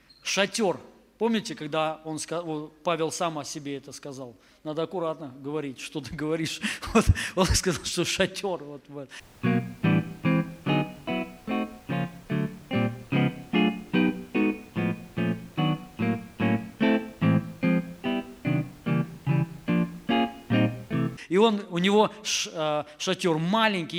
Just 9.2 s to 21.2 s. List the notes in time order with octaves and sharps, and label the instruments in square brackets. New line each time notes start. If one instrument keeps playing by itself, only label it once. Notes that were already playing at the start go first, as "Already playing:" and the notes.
[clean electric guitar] B2 F#3 A#3
A2 E3 G3 B3 D4
E3 G#3 C4
D3 F#3 B3 D#4 G#4
F#3 B3 E4
A3 C4 D#4 F#4
C#3 F3 A#3 C#4 F4
D3 F#3 A3
A#2 G3 C4
C#3 F3 G#3 B3
F#3 A3 D4 F4 G#4
F#3 B3 D#4 G4 B4
G#3 B3 D#4 F#4 A4
A2 F3 G#3 B3
A#2 F3 A3 C#4
D#3 F#3 B3 D4 F#4
A2 F#3 A#3
A2 F#3 A#3 C#4
A3 C4 E4 A4
A2 E3 G#3 C4
F3 G#3 C4
G3 B3 E4 G4
C3 D#3 F#3 B3 D4
C#3 E3 G3 A#3
C#3 E3 G3
F3 A#3 D4
A#3 C#4 F4 G#4
A#2 G3 C4 D#4
C3 E3 A3